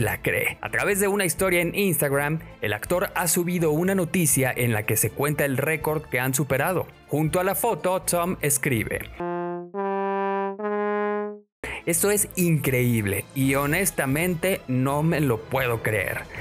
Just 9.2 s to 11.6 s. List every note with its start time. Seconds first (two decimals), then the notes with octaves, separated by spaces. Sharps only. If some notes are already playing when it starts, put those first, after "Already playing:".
Already playing: F3
9.74 G3
10.60 G#3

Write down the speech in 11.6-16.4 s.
esto es increíble y honestamente no me lo puedo creer.